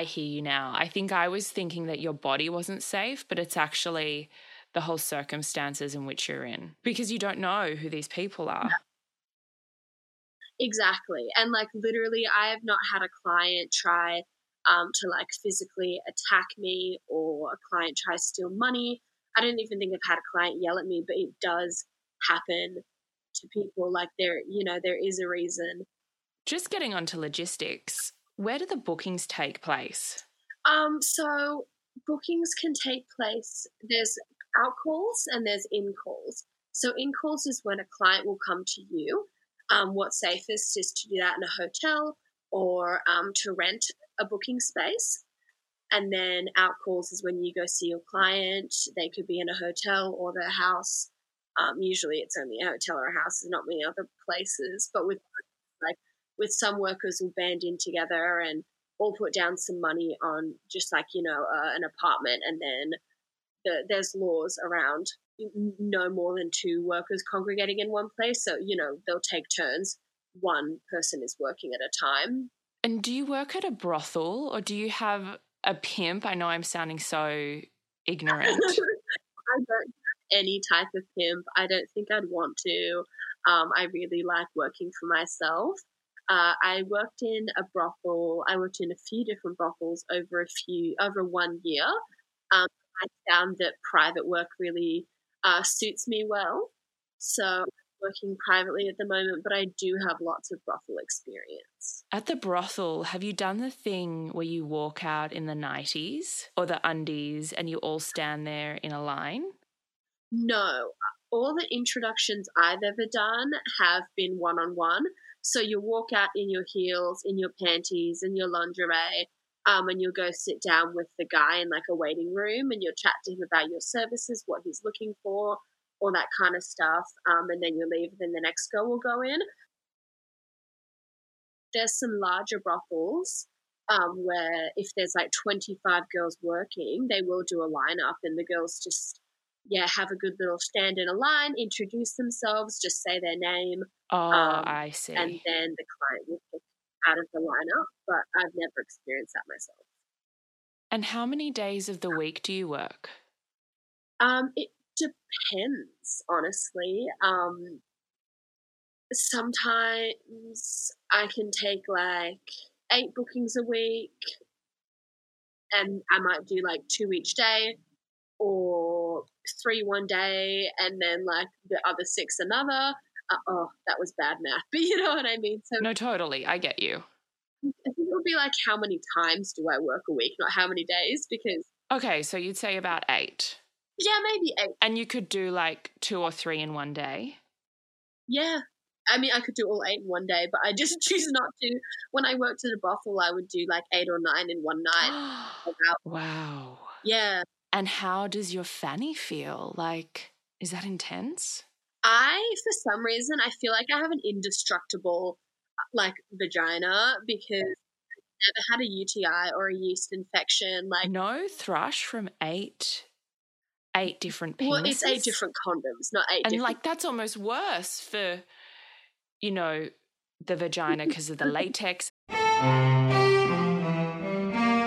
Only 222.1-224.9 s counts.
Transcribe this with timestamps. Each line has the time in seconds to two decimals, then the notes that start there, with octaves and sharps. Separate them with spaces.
222.31 A4
222.61 C3
223.10 G4
223.47 F3
223.79 E3
224.20 G3
224.52 A#3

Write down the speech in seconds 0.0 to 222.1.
hear you now. I think I was thinking that your body wasn't safe, but it's actually the whole circumstances in which you're in because you don't know who these people are. Exactly. And like literally, I have not had a client try um, to like physically attack me or a client try to steal money. I don't even think I've had a client yell at me, but it does happen to people. Like there, you know, there is a reason. Just getting onto logistics, where do the bookings take place? Um, so bookings can take place. There's out calls and there's in calls. So in calls is when a client will come to you. Um, what's safest is to do that in a hotel or um, to rent a booking space. And then out calls is when you go see your client. They could be in a hotel or their house. Um, usually it's only a hotel or a house. There's not many other places. But with like with some workers will band in together and all put down some money on just like you know uh, an apartment, and then the, there's laws around no more than two workers congregating in one place. So you know they'll take turns. One person is working at a time. And do you work at a brothel or do you have a pimp? I know I'm sounding so ignorant. I don't any type of pimp. I don't think I'd want to. Um, I really like working for myself. Uh, I worked in a brothel. I worked in a few different brothels over a few over one year. Um, I found that private work really uh, suits me well. So working privately at the moment, but I do have lots of brothel experience. At the brothel, have you done the thing where you walk out in the nighties or the undies and you all stand there in a line? No, all the introductions I've ever done have been one on one. So you walk out in your heels, in your panties, in your lingerie, um, and you'll go sit down with the guy in like a waiting room and you'll chat to him about your services, what he's looking for, all that kind of stuff. Um, and then you leave, then the next girl will go in. There's some larger brothels um, where if there's like 25 girls working, they will do a lineup and the girls just yeah, have a good little stand in a line, introduce themselves, just say their name. Oh, um, I see. And then the client will pick out of the lineup, but I've never experienced that myself. And how many days of the week do you work? Um, it depends, honestly. Um, sometimes I can take like eight bookings a week, and I might do like two each day, or three one day and then like the other six another. Uh, oh, that was bad math, but you know what I mean. So no, totally, I get you. I think it would be like how many times do I work a week, not how many days, because okay, so you'd say about eight. Yeah, maybe eight. And you could do like two or three in one day. Yeah. I mean, I could do all eight in one day, but I just choose not to. When I worked at a brothel, I would do like eight or nine in one night. wow. Yeah. And how does your fanny feel? Like, is that intense? I, for some reason, I feel like I have an indestructible, uh, like, vagina because I've never had a UTI or a yeast infection. Like, no thrush from eight, eight different penises. Well, it's eight different condoms, not eight. And like, that's almost worse for, you know, the vagina because of the latex